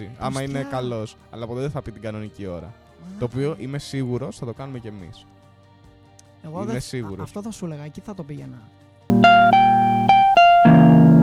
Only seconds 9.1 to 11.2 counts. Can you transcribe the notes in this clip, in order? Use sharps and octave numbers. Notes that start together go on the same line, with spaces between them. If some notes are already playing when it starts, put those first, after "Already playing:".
Already playing: A#2 G3
F5
G5
G5
F5
C#3 E3 A#3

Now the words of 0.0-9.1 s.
άμα είναι Πουστιά. καλός. Αλλά ποτέ δεν θα πει την κανονική ώρα. Το οποίο είμαι σίγουρος θα το κάνουμε κι εμείς. Εγώ είμαι δεν- σίγουρος. α- Αυτό θα σου έλεγα, εκεί θα το πήγαινα.